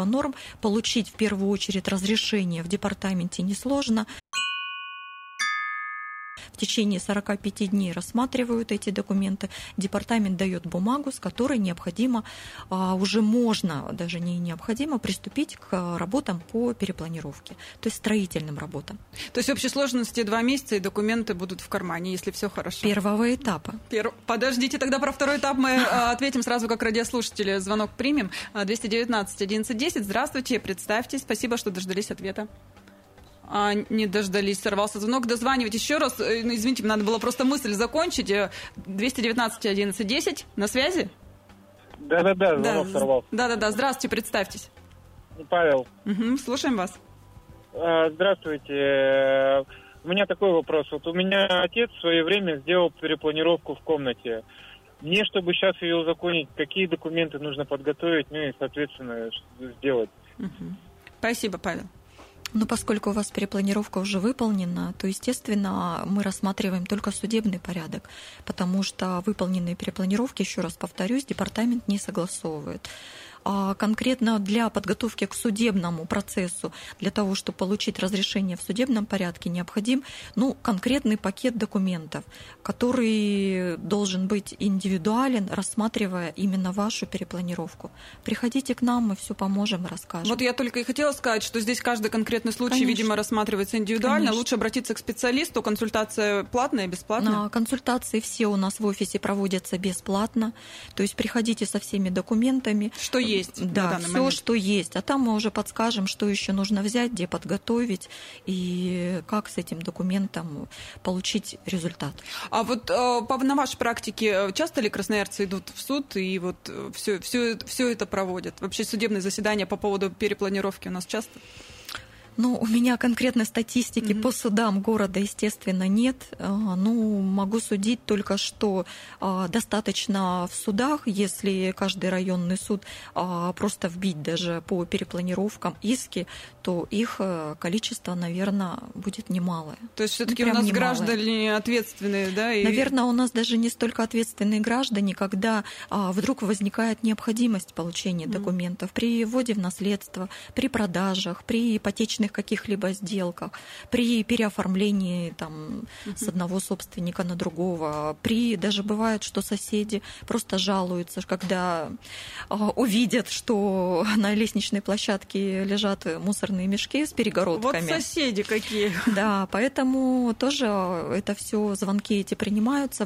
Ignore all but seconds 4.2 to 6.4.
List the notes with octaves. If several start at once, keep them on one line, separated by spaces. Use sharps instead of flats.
C#6 F#6 D#7 F7 F#7
D#6 G#6 A6 C7 C#7